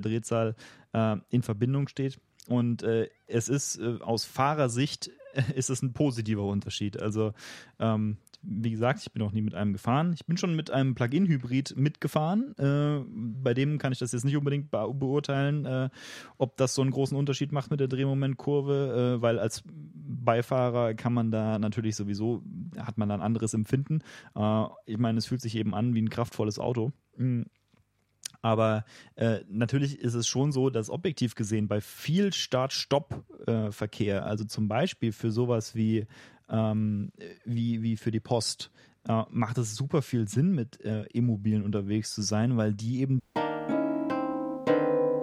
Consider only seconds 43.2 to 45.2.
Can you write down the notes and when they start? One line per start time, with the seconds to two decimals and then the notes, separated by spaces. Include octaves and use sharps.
43.36 D#3 A#3 D4 A#5
43.69 C#4 D#4 E4
44.10 C4
44.67 D3 D#3 C4 B4